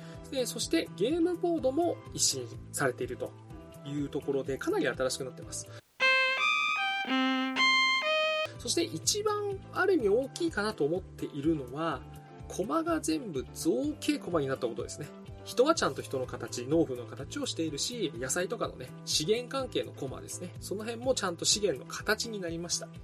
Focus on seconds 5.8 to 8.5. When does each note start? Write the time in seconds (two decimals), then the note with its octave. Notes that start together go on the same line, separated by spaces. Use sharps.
6.00 C5
6.40 D6 D#6
6.78 G5
7.08 C4
7.56 C6
8.04 D#5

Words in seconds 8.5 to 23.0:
そして一番ある意味大きいかなと思っているのは、コマが全部造形コマになったことですね。人はちゃんと人の形、農夫の形をしているし、野菜とかのね、資源関係のコマですね。その辺もちゃんと資源の形になりました。